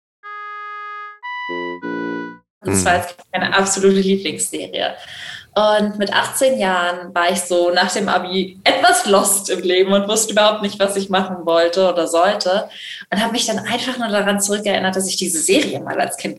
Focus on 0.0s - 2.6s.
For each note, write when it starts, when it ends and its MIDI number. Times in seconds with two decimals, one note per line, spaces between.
0.24 1.13 68
1.24 1.74 83
1.49 1.74 41
1.82 2.33 34
1.82 2.35 71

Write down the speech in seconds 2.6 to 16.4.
Und das war jetzt meine absolute Lieblingsserie. Und mit 18 Jahren war ich so nach dem Abi etwas lost im Leben und wusste überhaupt nicht, was ich machen wollte oder sollte. Und habe mich dann einfach nur daran zurückerinnert, dass ich diese Serie mal als Kind